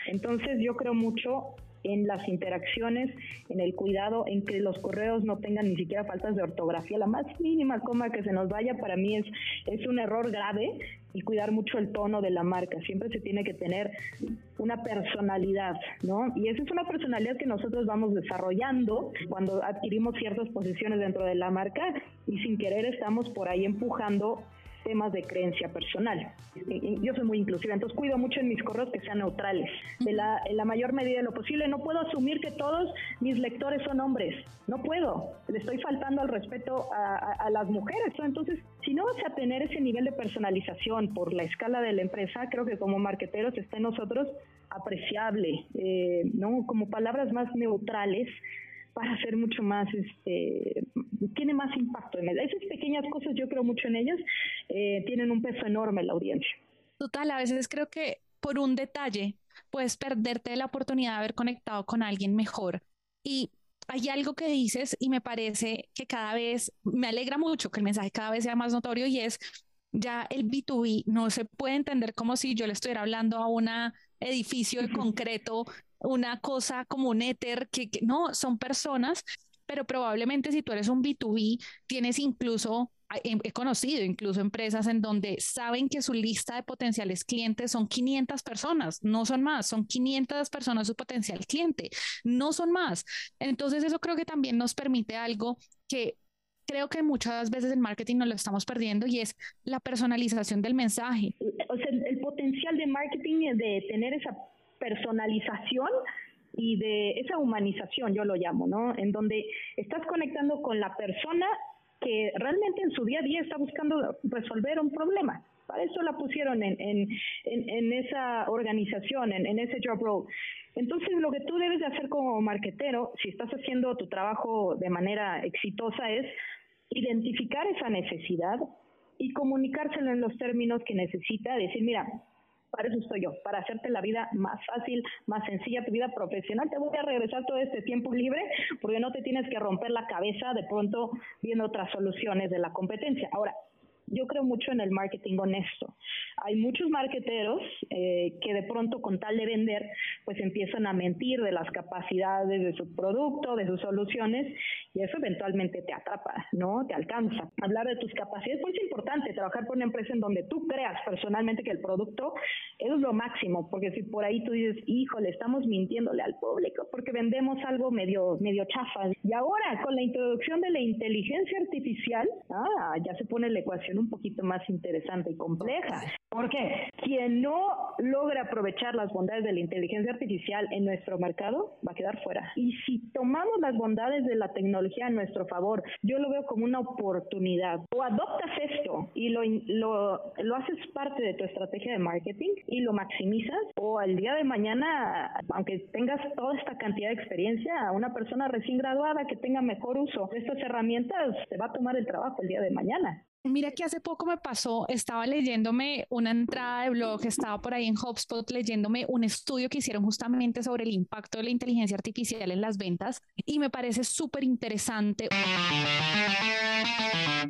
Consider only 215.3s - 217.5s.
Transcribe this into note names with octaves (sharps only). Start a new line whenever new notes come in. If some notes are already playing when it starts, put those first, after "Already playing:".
G3
F#3
F3
D3
D3
D#3
G#3
G3
A3
A#3
A3
E3
D3